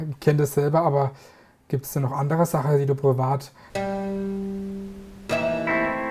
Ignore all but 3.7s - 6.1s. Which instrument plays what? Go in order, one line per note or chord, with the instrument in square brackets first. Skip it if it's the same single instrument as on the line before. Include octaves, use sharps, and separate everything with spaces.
[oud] G3
D#2 E3 E5
[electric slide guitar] A3 C4 E4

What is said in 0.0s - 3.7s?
ja. Ich kenne das selber, aber gibt es denn noch andere Sachen, die du privat